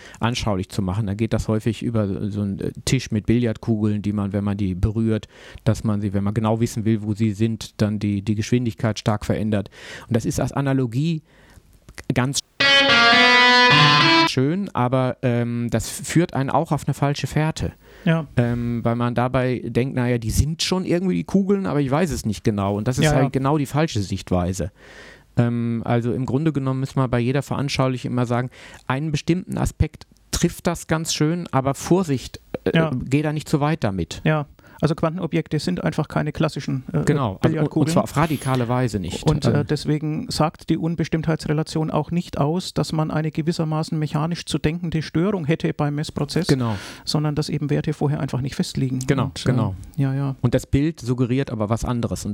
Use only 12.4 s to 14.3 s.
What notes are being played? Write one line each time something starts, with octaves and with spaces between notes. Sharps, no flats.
C#4
A#3
B3
D3
E4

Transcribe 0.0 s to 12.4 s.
anschaulich zu machen, dann geht das häufig über so einen Tisch mit Billardkugeln, die man, wenn man die berührt, dass man sie, wenn man genau wissen will, wo sie sind, dann die, die Geschwindigkeit stark verändert. Und das ist als Analogie ganz